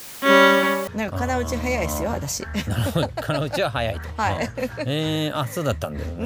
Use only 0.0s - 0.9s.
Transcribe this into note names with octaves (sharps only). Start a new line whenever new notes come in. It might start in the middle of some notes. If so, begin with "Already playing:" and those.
G3 C#4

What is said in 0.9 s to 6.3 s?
なんか金打ち早いですよ私なるほど。金打ちは早いと。はい。あえー、あそうだったんだよね。